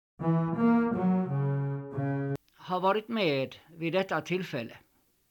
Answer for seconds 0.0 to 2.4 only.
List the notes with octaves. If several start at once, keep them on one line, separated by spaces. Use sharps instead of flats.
E3
A#3
F#3
C#3
C#3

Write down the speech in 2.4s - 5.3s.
har varit med vid detta tillfälle.